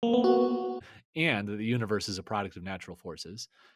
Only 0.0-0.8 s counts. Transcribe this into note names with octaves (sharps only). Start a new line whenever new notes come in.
A#3
B3
F#4